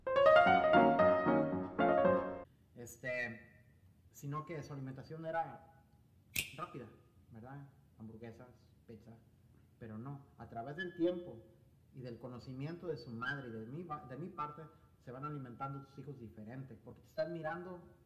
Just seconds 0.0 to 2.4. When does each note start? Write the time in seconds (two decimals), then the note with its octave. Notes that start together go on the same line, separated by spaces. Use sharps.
0.07 C5
0.16 C#5
0.26 D#5
0.36 F5
0.46 F#2 F#5
0.64 D#5
0.73 D#3 F#3 A#3 C#4 F5
0.99 F#2 D#5
1.26 D#3 F#3 A#3 C#4
1.52 F#2
1.78 F3 A3 C#4 F5
1.89 D#5
1.98 C#5
2.05 F#2 C5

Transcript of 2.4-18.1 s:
este, sino que su alimentación era rápida, ¿verdad? Hamburguesas, pizza, pero no, a través del tiempo y del conocimiento de su madre y de mi, de mi parte, se van alimentando tus hijos diferentes, porque te están mirando